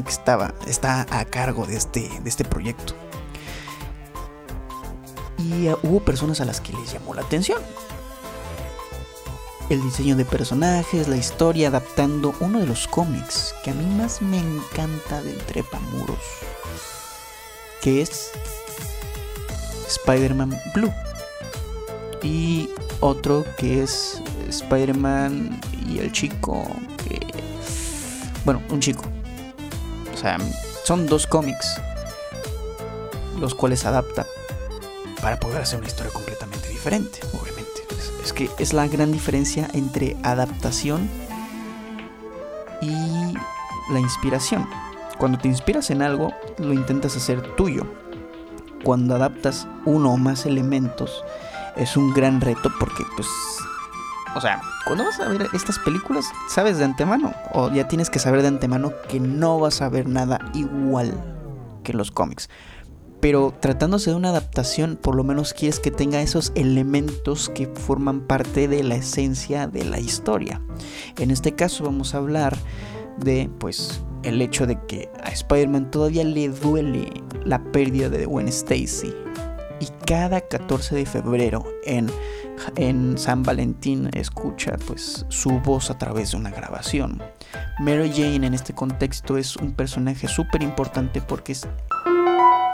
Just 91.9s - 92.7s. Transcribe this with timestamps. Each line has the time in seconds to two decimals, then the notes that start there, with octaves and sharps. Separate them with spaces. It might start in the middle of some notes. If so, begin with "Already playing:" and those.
91.91 E6
92.06 F4
92.27 F#5
92.39 B5
92.52 F#5